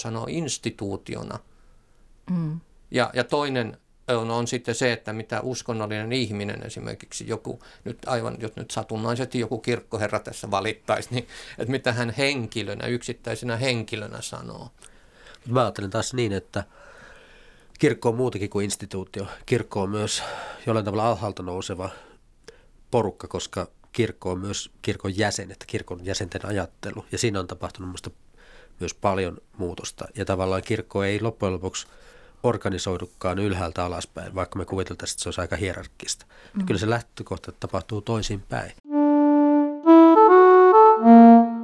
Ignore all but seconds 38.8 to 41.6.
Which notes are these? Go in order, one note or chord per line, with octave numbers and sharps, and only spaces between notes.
D4
E4
A4
F#4
A4
A#3